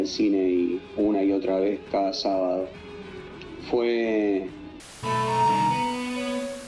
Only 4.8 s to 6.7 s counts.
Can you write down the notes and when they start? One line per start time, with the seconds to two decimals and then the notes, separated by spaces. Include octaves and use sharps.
5.03 B1 A3 B5
5.27 A#5
5.46 C2 D#3
5.71 B3
6.16 C#5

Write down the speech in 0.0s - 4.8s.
al cine y una y otra vez cada sábado. Fue,